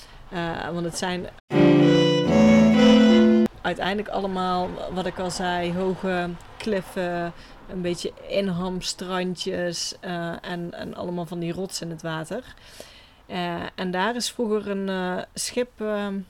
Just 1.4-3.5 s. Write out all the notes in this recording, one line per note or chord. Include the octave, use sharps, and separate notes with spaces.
D3 F3 G3
B4
E2 A3 C#5
A3 C4 B4
F4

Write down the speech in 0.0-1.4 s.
Eh, want het zijn